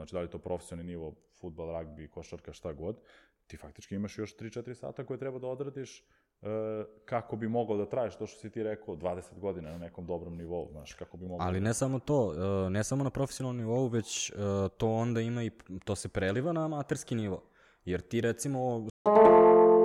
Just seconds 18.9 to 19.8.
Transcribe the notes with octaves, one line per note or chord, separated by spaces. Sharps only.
G#3
A3
F3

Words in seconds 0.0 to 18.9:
znači da li to profesionalni nivo, futbal, ragbi, košarka, šta god, ti faktički imaš još 3-4 sata koje treba da odradiš e, kako bi mogao da traješ to što si ti rekao 20 godina na nekom dobrom nivou, znaš, kako bi mogao... Ali da... ne samo to, e, ne samo na profesionalnom nivou, već e, to onda ima i, to se preliva na amaterski nivo. Jer ti recimo,